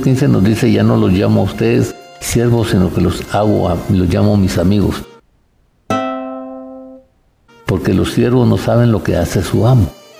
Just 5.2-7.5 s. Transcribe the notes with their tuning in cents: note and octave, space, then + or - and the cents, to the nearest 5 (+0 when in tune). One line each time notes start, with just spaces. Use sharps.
C4 +0 E5 -5 G5 -45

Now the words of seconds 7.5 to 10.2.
porque los siervos no saben lo que hace su amo